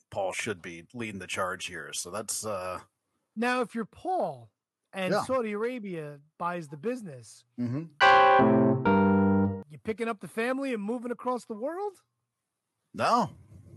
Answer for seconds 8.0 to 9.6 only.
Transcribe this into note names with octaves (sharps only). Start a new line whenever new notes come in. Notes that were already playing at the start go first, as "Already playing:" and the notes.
G4 C5 C#5 G5 B5 F#6
A2 C3
G2 A#4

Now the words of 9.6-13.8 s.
you picking up the family and moving across the world? no.